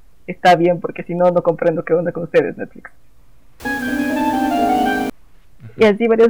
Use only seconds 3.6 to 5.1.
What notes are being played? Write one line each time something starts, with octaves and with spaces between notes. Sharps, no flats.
B3 C#4 G#5
G5
C4 D4
G#5
C#4 D#4
A5
C4 D4 G5
F5
G#3 A#3
F#5
A#3 C4
G5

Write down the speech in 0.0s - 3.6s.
está bien, porque si no, no comprendo qué onda con ustedes, Netflix.